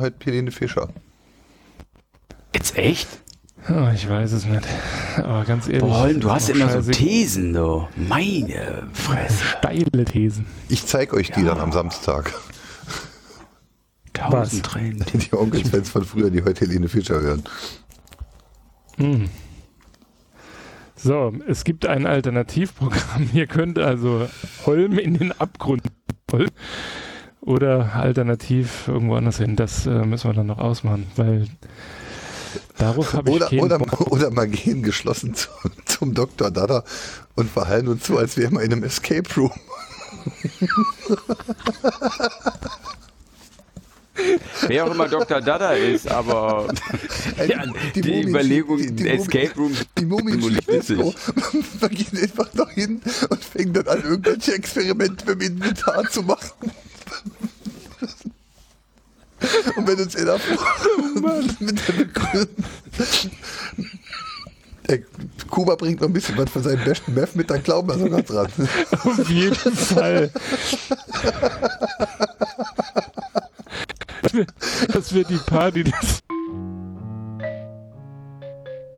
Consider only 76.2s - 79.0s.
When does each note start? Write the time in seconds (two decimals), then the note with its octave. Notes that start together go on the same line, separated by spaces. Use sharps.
76.30 E4
76.46 F#2
76.95 A2
77.40 C#5
77.43 D#5
77.93 C#3
78.42 C#5
78.66 C5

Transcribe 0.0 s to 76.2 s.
heute Helene Fischer. Jetzt echt? Oh, ich weiß es nicht. Aber ganz ehrlich. Boah, du hast immer so Thesen, du. Meine Fresse. Steile Thesen. Ich zeig euch die ja. dann am Samstag. Tausend Tränen. Die Onkelsfans von früher, die heute Helene Fischer hören. Hm. So, es gibt ein Alternativprogramm. Ihr könnt also Holm in den Abgrund oder alternativ irgendwo anders hin. Das äh, müssen wir dann noch ausmachen, weil Darauf habe ich oder, oder, oder mal gehen geschlossen zu, zum Dr. Dada und verhalten uns so, als wären wir in einem Escape Room. Wer auch immer Dr. Dada ist, aber ja, die, die Überlegung, die, die Escape Room, die Mumie so, man geht einfach noch hin und fängt dann an, irgendwelche Experimente mit dem Inventar zu machen. Und wenn uns einer oh mit der Begründung. Kuba bringt noch ein bisschen was von seinem besten Meth mit, dann glauben wir sogar dran. Auf jeden Fall. Das wird die Party des